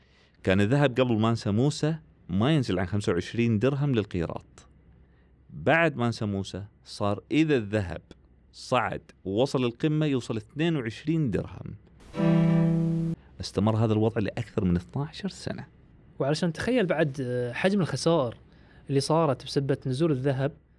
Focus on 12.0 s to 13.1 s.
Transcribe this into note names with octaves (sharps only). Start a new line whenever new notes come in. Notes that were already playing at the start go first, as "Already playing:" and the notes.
E3 G3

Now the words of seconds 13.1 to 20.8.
استمر هذا الوضع لأكثر من 12 سنة. وعلشان تخيل بعد حجم الخسائر اللي صارت بسبة نزول الذهب